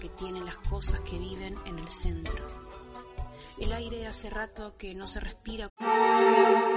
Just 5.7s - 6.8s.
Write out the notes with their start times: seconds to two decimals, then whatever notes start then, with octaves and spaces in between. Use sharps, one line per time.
5.81 A#3 G4 A4 A#5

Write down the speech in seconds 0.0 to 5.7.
que tienen las cosas que viven en el centro. El aire hace rato que no se respira